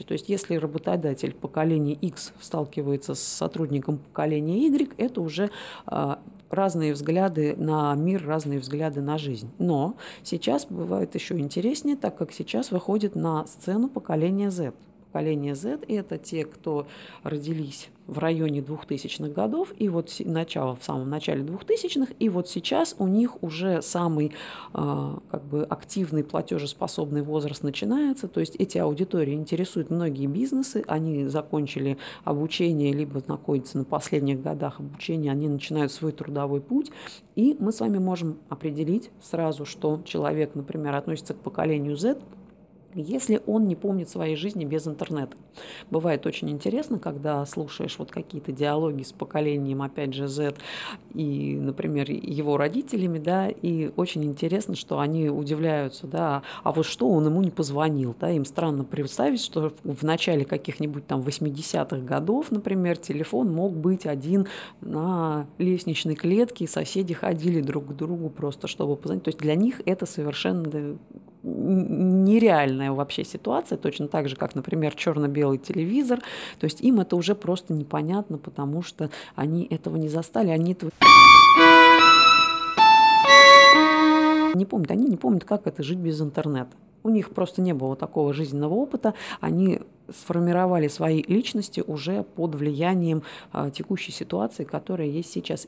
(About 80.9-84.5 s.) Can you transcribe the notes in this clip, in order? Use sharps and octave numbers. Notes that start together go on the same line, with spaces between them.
C#6 D6
E4 B4
E6
A5
C#5 B6
D#4